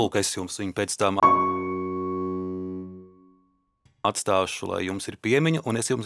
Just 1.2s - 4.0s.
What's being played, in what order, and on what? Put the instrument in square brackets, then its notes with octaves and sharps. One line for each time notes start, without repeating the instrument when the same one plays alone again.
[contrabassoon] F#2 [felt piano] C#6